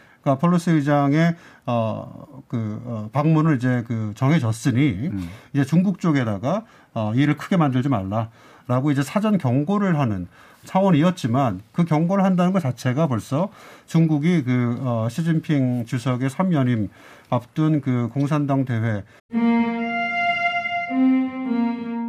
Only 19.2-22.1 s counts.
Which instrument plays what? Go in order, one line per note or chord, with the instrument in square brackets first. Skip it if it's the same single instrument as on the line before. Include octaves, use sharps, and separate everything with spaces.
[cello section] A#3
F5
C4
A#3